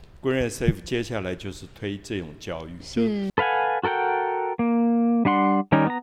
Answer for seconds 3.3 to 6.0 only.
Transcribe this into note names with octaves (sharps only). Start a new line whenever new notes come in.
A4 B4 F5 F#5 G#5
F#4 A4 A#4 F#5 G5
A#3
G3 D4 F#5 C6
D#3 G3 C#4 D#4 A#4
B3 A#5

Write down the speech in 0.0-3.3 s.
Green Safe 接下来就是推这种教育，就